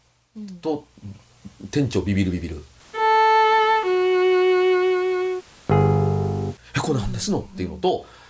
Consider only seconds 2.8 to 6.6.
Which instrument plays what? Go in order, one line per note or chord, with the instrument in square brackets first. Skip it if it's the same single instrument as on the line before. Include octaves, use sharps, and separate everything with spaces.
[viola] A4
F#4
[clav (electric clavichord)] G1 G#4